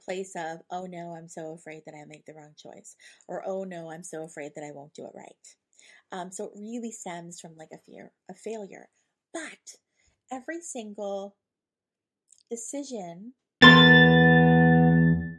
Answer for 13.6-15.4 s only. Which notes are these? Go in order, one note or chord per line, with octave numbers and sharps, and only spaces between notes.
E2 B3 A#4 C6 A6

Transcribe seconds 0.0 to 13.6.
place of, oh no, I'm so afraid that I make the wrong choice, or oh no, I'm so afraid that I won't do it right. Um, so it really stems from like a fear of failure. But every single decision